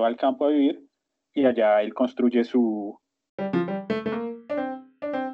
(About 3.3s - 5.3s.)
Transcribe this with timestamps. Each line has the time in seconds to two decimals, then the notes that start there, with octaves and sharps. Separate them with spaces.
3.38 G3
3.53 F3
3.68 G3
3.90 A3
4.06 A3
4.12 A#3
4.50 D4
4.57 C4
5.02 D4
5.13 C4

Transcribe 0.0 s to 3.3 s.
va al campo a vivir. Y allá él construye su.